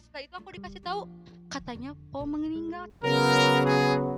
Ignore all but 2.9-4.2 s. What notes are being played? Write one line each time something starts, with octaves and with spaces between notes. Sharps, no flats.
C#3 F#3 B3 A#4
G#4